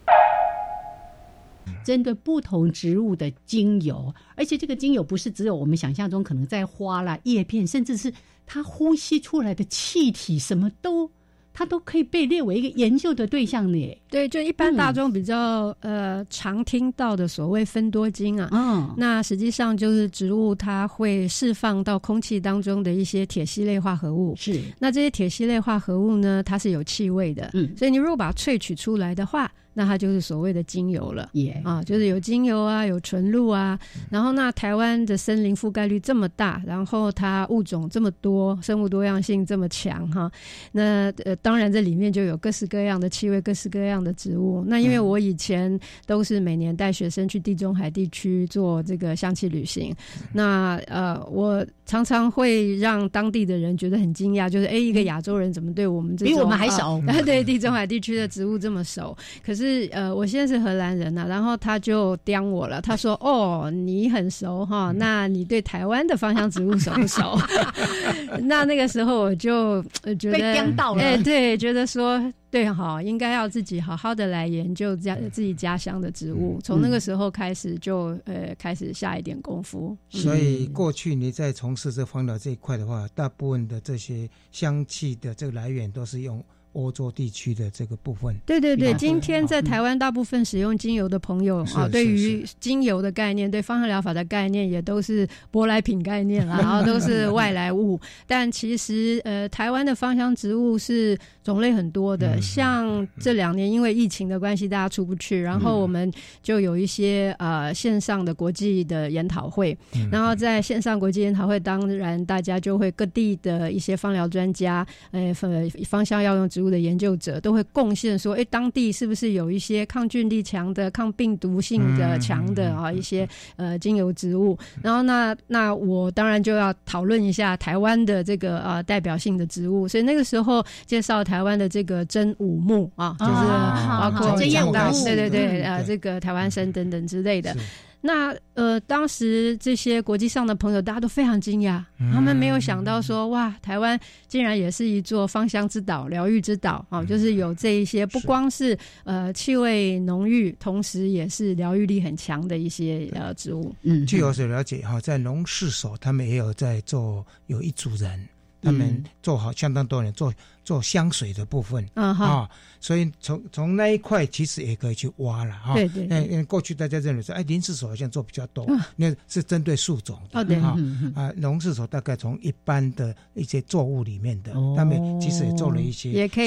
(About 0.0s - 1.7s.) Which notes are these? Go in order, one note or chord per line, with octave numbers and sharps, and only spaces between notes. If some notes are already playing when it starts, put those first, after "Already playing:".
D#5 F5 F#5 G#5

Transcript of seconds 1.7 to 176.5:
针对不同植物的精油，而且这个精油不是只有我们想象中可能在花啦、叶片，甚至是它呼吸出来的气体，什么都。它都可以被列为一个研究的对象呢。对，就一般大众比较呃常听到的所谓分多精啊，嗯，那实际上就是植物它会释放到空气当中的一些铁系类化合物。是，那这些铁系类化合物呢，它是有气味的。嗯，所以你如果把它萃取出来的话。那它就是所谓的精油了，耶啊，就是有精油啊，有纯露啊。然后那台湾的森林覆盖率这么大，然后它物种这么多，生物多样性这么强哈。那呃，当然这里面就有各式各样的气味，各式各样的植物。那因为我以前都是每年带学生去地中海地区做这个香气旅行，那呃，我常常会让当地的人觉得很惊讶，就是哎，一个亚洲人怎么对我们这比我们还熟？对地中海地区的植物这么熟，可是。呃，我现在是荷兰人呐，然后他就刁我了。他说：“哦，你很熟哈，那你对台湾的芳香植物熟不熟？”那那个时候我就觉得被刁到了。哎，对，觉得说对哈，应该要自己好好的来研究家自己家乡的植物。从那个时候开始，就呃开始下一点功夫。所以过去你在从事这芳疗这一块的话，大部分的这些香气的这个来源都是用。欧洲地区的这个部分，对对对，今天在台湾大部分使用精油的朋友啊，对于精油的概念，对芳香疗法的概念，也都是舶来品概念啦，然 后都是外来物。但其实呃，台湾的芳香植物是种类很多的，像这两年因为疫情的关系，大家出不去，然后我们就有一些呃线上的国际的研讨会，然后在线上国际研讨会，当然大家就会各地的一些芳疗专家，呃，芳香要用植。的研究者都会贡献说：“哎，当地是不是有一些抗菌力强的、抗病毒性的强的啊？一些呃精油植物。然后那那我当然就要讨论一下台湾的这个呃代表性的植物。所以那个时候介绍台湾的这个真武木啊，就是包括真武木，对对对，呃，这个台湾参等等之类的。”那呃，当时这些国际上的朋友，大家都非常惊讶，他们没有想到说，哇，台湾竟然也是一座芳香之岛、疗愈之岛啊！就是有这一些，不光是呃气味浓郁，同时也是疗愈力很强的一些呃植物。嗯，据我所了解哈，在农事所，他们也有在做，有一组人，他们做好相当多年做。做香水的部分啊，所以从从那一块其实也可以去挖了哈。对对。因为过去大家认为说，哎，林氏所好像做比较多，那是针对树种的啊。啊，农氏所大概从一般的一些作物里面的，他们其实也做了一些，也可以。